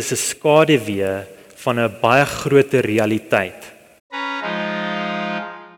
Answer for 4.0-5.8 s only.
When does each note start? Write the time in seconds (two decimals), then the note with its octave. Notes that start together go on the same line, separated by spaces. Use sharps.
4.12 C#4 B4 A#5
4.42 F3 G#3 D#4 F4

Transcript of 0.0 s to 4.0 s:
is 'n skaduwee van 'n baie groter realiteit